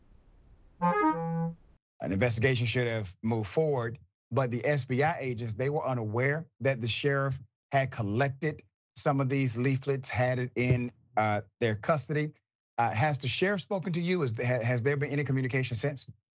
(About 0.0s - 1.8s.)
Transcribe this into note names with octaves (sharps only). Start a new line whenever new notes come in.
F3
G#4
D#4
E3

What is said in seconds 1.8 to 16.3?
an investigation should have moved forward, but the SBI agents they were unaware that the sheriff had collected some of these leaflets, had it in uh, their custody. Uh, has the sheriff spoken to you? Has there been any communication since?